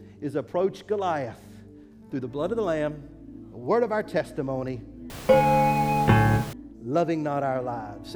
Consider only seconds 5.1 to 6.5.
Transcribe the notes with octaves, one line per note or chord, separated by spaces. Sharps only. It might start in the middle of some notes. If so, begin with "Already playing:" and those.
D3 A3 C5 G#5
B1 A2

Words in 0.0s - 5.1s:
is approach Goliath through the blood of the Lamb, the word of our testimony,